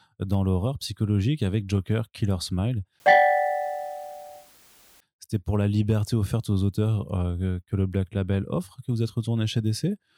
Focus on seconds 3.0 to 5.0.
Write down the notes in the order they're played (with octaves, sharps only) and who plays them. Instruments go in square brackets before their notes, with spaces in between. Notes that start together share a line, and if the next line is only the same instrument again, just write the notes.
[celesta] D5 F#5 G5 A6 B6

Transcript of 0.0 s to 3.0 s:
dans l'horreur psychologique avec Joker Killer Smile.